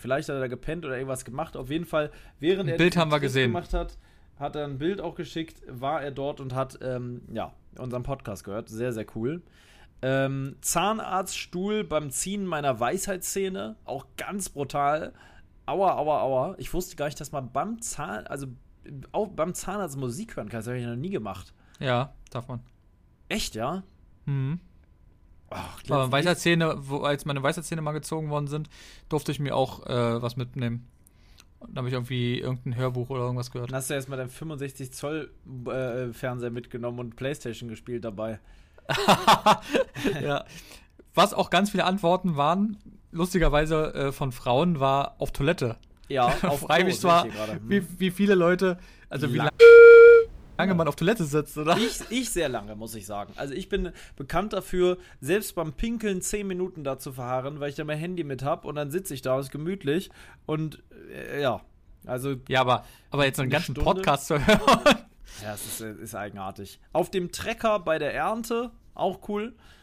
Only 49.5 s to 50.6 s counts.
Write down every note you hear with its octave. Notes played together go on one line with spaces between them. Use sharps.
A#4